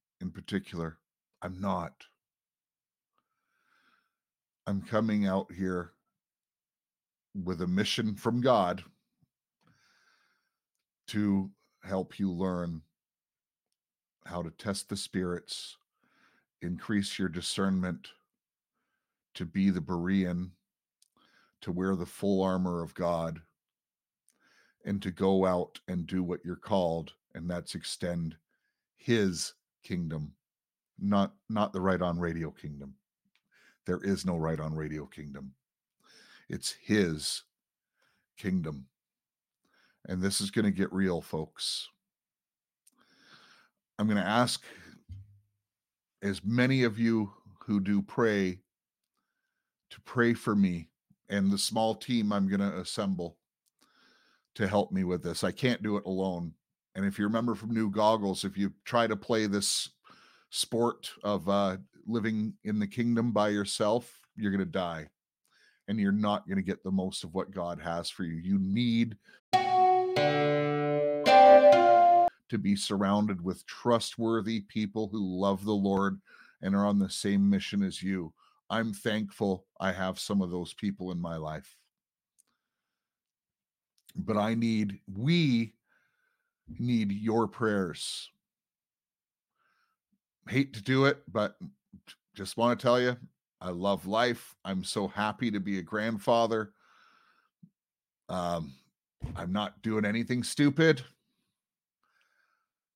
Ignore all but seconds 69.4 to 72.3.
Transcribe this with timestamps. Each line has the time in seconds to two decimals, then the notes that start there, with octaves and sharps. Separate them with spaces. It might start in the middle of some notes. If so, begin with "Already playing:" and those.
69.53 F#4
70.16 D3
71.26 C4 D4 D5
71.72 F4